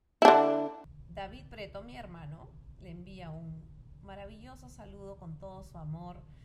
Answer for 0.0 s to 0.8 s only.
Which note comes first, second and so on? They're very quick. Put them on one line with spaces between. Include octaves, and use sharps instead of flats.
E4 D4 D3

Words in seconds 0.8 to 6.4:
David Preto, mi hermano, le envía un maravilloso saludo con todo su amor